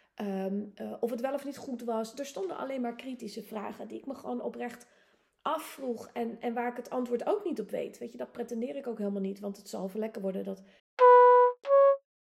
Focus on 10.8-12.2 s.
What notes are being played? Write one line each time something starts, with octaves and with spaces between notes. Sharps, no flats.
B4
C#5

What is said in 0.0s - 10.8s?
ehm, eh, of het wel of niet goed was. Er stonden alleen maar kritische vragen die ik me gewoon oprecht afvroeg en, en waar ik het antwoord ook niet op weet. Weet je, dat pretendeer ik ook helemaal niet, want het zal verlekker worden dat